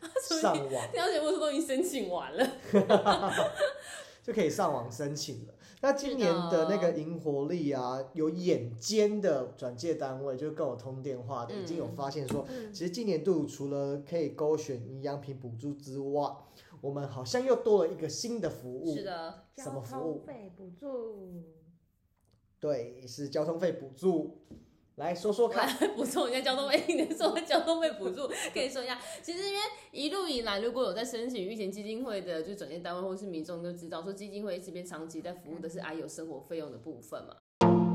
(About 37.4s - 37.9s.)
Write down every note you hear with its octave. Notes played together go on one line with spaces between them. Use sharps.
A2 F3 A#4